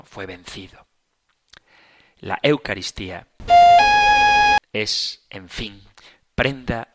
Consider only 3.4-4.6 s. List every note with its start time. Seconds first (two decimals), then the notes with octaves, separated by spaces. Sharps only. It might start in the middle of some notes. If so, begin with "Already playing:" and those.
3.50 F5
3.79 G#5